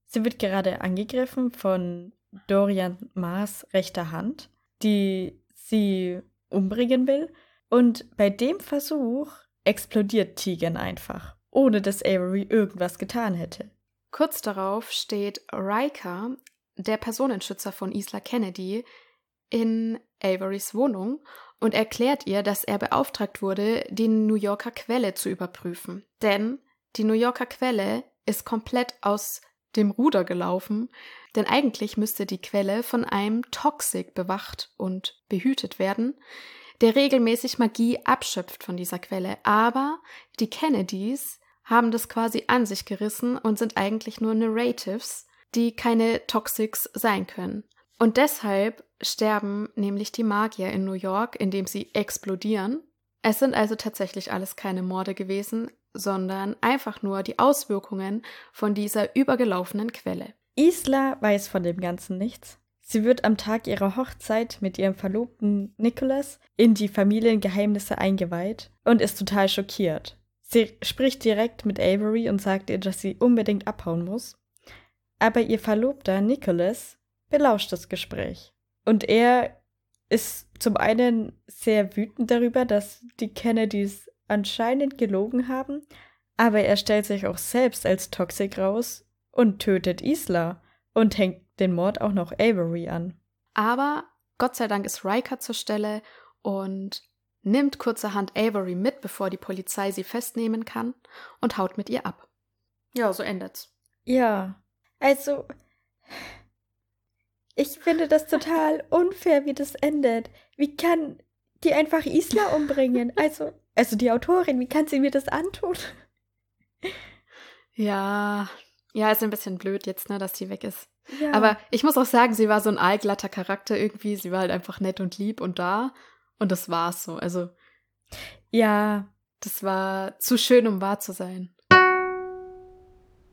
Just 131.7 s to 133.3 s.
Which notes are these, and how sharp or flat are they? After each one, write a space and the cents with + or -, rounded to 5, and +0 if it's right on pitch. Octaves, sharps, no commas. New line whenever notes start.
F#4 +5